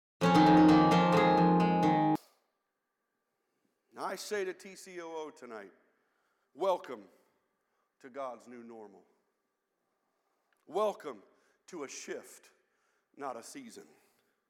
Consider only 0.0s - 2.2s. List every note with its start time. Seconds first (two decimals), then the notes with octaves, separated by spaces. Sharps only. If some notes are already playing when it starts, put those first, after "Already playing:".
0.21 F2 C#4 C#5
0.35 D#3 D#4
0.46 F2
0.57 C#4
0.68 D#3 A#3 D#4
0.91 D#3 F3 F4
1.12 F2 G#3 G#4
1.37 F2
1.60 G#3
1.83 D#3